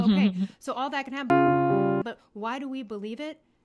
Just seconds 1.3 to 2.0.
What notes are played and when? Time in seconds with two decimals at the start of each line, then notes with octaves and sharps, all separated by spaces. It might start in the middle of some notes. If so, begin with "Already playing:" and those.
Already playing: C#3 F4
1.47 C#3
1.70 G3